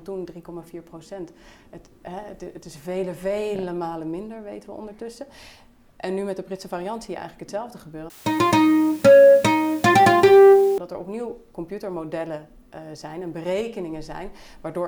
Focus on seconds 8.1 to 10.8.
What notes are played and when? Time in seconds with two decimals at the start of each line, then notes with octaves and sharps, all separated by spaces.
8.26 D#4
8.40 F4
8.53 D#4
9.04 C#4
9.45 D#4
9.84 F4
9.95 G4
10.06 F4
10.23 G4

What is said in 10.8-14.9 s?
Dat er opnieuw computermodellen uh, zijn en berekeningen zijn. Waardoor